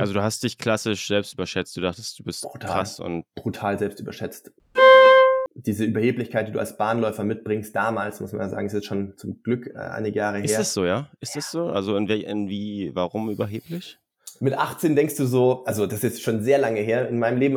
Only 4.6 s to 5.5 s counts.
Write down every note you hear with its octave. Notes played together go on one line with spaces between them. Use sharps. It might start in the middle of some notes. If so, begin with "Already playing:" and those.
C5